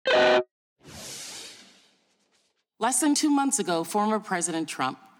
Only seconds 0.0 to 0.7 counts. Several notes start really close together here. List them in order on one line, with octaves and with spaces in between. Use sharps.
C5 B4 D#5 F#4